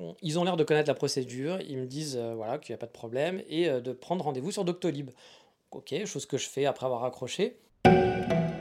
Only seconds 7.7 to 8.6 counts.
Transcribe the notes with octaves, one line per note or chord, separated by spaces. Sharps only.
A#1 F#2 A#2 F#3 F#5 G5
E3